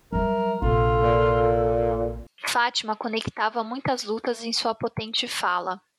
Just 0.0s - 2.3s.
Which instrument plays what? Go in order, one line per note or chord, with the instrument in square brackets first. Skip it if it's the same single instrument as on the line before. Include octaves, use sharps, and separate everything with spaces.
[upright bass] F#3 G3 [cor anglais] A#4 [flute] E5
[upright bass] A#1 C3 [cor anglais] F4 [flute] A4
[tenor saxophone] A#2